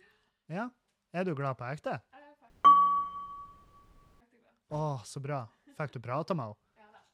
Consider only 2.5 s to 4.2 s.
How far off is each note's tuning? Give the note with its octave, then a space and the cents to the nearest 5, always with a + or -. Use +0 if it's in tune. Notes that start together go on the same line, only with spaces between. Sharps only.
C#6 +40